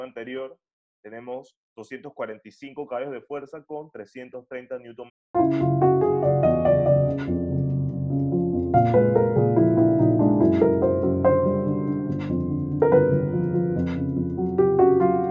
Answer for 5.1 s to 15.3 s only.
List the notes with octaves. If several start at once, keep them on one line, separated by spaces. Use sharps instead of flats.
F4
C#3 E4
F#1 F4
C#3 F#4
F#1 G#4
F#1 D5
E2 D#5
F#1 D5
F#1 D5
C#3
F2
F#1
F#1
F#1
C#3
F3
F2
A#2 F5
G#3 B4
G#3 A#4
A#2 G#4
F3 E4
A#1 E4
A#1 D#4
G#3 D4
F#2 E4
F#2 A#4
F#2 C5
F#2
D3 C5
G3
D3
D3
G1
F2
D3
D3
A#4
G1 B4
G1
F3
F3
F2
C#3
F2
F#3
F#3 G4
C#3 F#4
F#3 F4